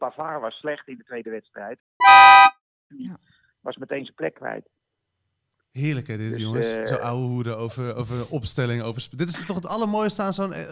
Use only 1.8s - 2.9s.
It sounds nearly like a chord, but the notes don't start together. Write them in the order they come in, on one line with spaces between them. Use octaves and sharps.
B5 G5 D#6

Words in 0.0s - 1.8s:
Pavard was slecht in de tweede wedstrijd.